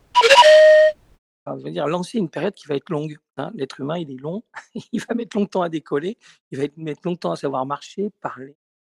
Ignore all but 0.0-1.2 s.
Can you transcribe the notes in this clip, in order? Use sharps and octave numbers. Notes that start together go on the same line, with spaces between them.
B5
A#4
C#5
B5
D#5